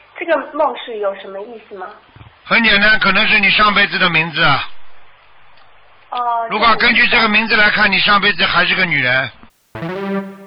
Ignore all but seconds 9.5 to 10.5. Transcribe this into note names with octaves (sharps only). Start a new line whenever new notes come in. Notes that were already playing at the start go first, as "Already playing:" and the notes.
A2
E3
F#3
G3